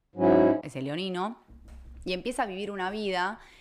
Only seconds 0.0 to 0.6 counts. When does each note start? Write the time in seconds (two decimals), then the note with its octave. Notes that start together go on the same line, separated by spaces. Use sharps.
0.15 G#2 F#3 C#4 E4